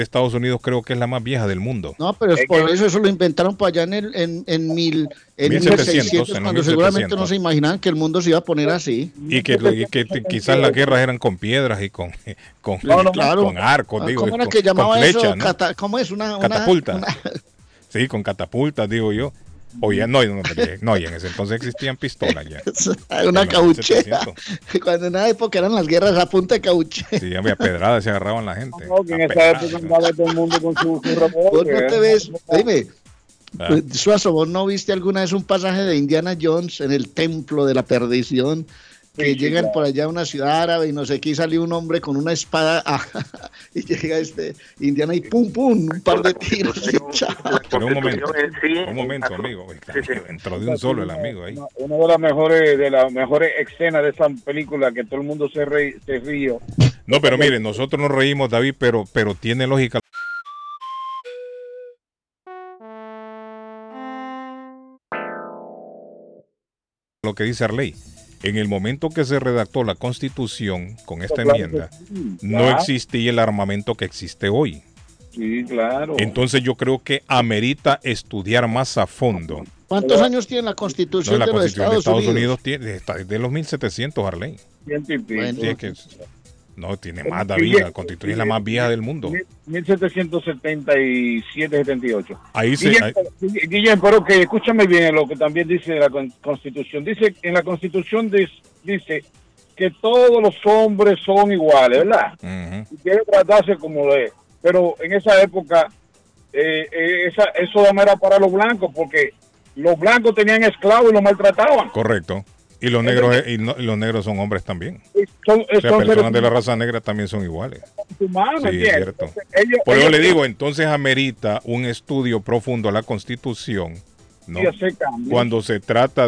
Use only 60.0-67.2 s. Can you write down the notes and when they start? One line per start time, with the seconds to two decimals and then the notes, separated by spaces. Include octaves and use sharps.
60.14 F6
60.45 D6
60.80 C6
61.24 B4
62.47 F#4
62.81 A3
63.93 C4
65.12 F3 G#3 A3 B3 D4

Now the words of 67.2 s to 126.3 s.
lo que dice Arley. En el momento que se redactó la constitución con esta enmienda, no existía el armamento que existe hoy. Sí, claro. Entonces yo creo que amerita estudiar más a fondo. ¿Cuántos años tiene la Constitución, de, los Estados, Unidos? tiene, está desde los 1700, Harley. no, tiene más, David. La Constitución es la más vieja del mundo. 1777-78. Ahí sí. Guillén, pero que escúchame bien lo que también dice la Constitución. Dice, en la Constitución dice que todos los hombres son iguales, ¿verdad? Y debe tratarse como lo es pero en esa época eh, eh, esa, eso no era para los blancos porque los blancos tenían esclavos y los maltrataban. Correcto. Y los negros y, los negros son hombres también. Son, personas de la raza negra también son iguales. sí, es cierto. Por eso le digo, entonces amerita un estudio profundo a la Constitución, ¿no? Cuando se trata